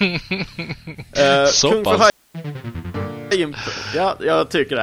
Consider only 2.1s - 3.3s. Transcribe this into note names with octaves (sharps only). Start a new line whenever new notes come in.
E3
D3
C3
A#2
E2
F2
G2 A#2 D3